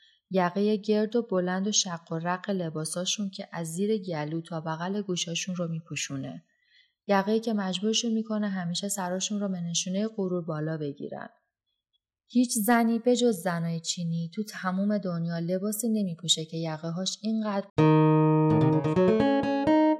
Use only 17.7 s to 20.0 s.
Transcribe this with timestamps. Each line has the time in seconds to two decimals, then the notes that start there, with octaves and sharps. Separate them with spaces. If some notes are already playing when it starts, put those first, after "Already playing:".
17.78 D#3
18.50 A2
18.61 C3
18.73 C#3
18.84 D#3
18.96 F#3
19.08 A3
19.20 C#4
19.43 C#4
19.67 D#4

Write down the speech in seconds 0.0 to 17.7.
یقه گرد و بلند و شق و رق لباساشون که از زیر گلو تا بغل گوشاشون رو میپوشونه. یقه که مجبورشون می‌کنه همیشه سراشون رو به نشونه غرور بالا بگیرن. هیچ زنی به جز زنای چینی تو تموم دنیا لباسی نمیپوشه که یقه هاش اینقدر